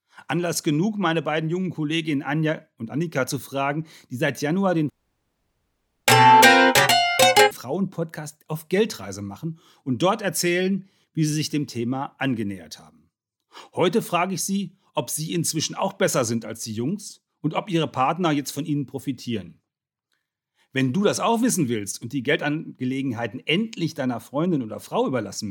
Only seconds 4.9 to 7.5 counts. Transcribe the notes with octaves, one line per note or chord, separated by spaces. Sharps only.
B2 C4 A4
C4 F4 A#4 B4
C#3 F#3 G4
F5 F#5
C5 F#5
C4 G#4